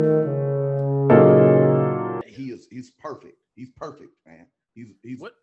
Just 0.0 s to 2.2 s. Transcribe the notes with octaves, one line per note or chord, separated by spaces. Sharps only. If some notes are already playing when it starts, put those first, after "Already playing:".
Already playing: D#3 F3 A3
C#3
A#2 F#3 A#3 D#4 A4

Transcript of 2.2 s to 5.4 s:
He is he's perfect. He's perfect, man. He's he's what?